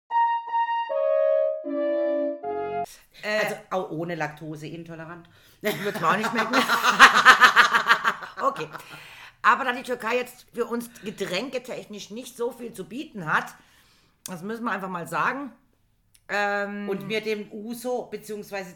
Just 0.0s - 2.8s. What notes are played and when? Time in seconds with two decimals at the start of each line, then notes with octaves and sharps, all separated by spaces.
0.11 A#5
0.48 A#5
0.90 C#5 D#5
1.65 C#4 E4 D5
2.43 F#1 G#4 F5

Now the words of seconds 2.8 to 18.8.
Äh, Also auch ohne Laktose intolerant. Wird es mir auch nicht schmecken. okay. Aber da die Türkei jetzt für uns getränketechnisch nicht so viel zu bieten hat, das müssen wir einfach mal sagen. Ähm, Und mir dem Uso bzw.